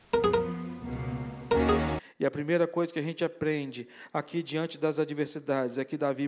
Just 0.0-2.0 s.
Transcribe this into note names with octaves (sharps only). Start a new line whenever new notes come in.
F#2 F3 B3 A#4
G#4
A#4
C#2 B2 A#3
D#2 D#3 A#3 C#4 F#4 A#4
G#4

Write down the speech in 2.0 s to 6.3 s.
E a primeira coisa que a gente aprende aqui diante das adversidades é que Davi